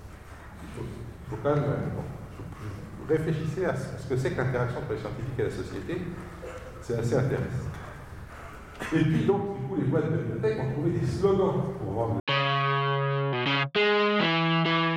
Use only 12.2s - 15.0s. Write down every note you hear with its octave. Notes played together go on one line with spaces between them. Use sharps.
C#3
B2
C#3
G#3
E3
E3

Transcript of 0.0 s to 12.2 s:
Il faut, il faut quand même. Bon, réfléchissez à ce que c'est que l'interaction entre les scientifiques et la société, c'est assez intéressant. Et puis donc, du coup, les boîtes de bibliothèque ont trouvé des slogans pour vendre